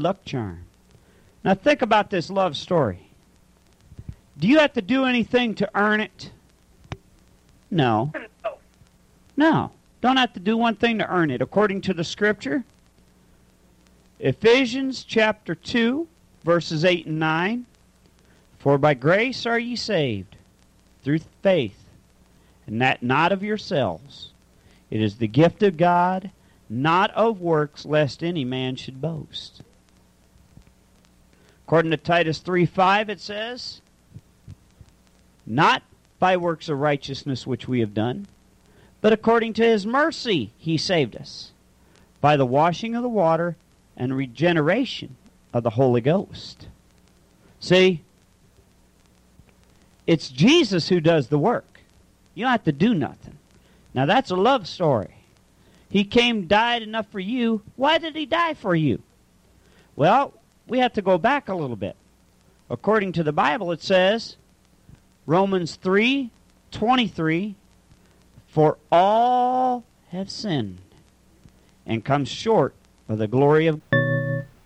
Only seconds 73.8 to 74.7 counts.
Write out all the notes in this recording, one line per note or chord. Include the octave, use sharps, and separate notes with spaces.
B2 D#3 C#5 A6